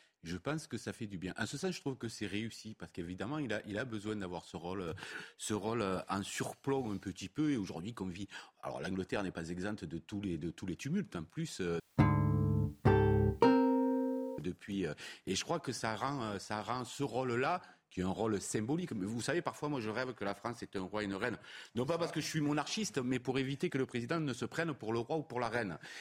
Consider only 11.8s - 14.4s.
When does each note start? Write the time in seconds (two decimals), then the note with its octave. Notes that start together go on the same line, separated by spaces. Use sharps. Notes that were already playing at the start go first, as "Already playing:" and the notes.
11.99 D2 G#2 D3
12.85 C#2 G#2 G4 A4
13.42 C4 A#4